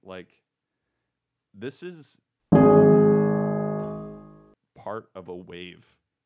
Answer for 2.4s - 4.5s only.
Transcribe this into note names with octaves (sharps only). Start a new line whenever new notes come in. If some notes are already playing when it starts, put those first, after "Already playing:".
G#1 G#4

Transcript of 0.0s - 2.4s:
Like, this is